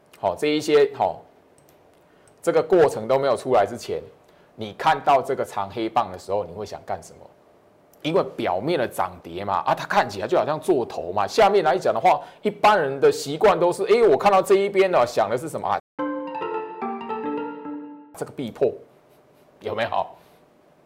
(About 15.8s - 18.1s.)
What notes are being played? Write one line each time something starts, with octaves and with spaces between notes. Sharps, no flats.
D4 C5 C6
A#5
A5
F4 A4 A#4 A#5
A4 A5
A#3 G4 G5
A#5
A4 A5
D4 A4
A#4 A#5
D4